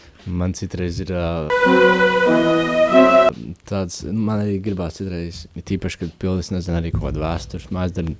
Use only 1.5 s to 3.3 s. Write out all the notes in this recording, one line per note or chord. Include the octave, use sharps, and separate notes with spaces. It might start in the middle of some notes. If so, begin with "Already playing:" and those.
Already playing: B4
F#3 C4
E3 B3 D#5
F#3 C4 E5